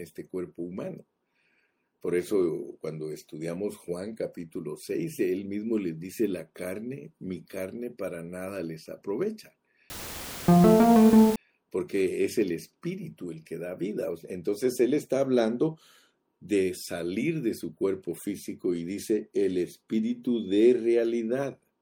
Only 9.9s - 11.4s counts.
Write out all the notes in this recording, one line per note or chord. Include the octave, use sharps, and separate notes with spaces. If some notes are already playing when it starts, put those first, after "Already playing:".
F3
A3
A#3
A3
A3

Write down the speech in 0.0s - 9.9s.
este cuerpo humano. Por eso cuando estudiamos Juan capítulo 6, él mismo les dice, la carne, mi carne para nada les aprovecha,